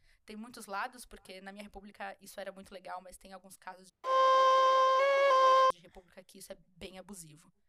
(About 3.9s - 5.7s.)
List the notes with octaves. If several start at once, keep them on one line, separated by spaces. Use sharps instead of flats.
C5
C#5
C5